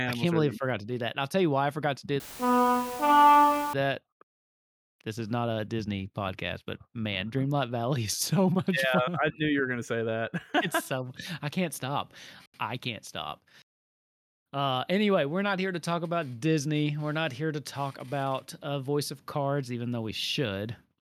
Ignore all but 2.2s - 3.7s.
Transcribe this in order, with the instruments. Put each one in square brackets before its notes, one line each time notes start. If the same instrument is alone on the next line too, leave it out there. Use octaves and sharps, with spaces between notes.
[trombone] B3
D4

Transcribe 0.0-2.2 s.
I can't believe I forgot to do that. And I'll tell you why I forgot to do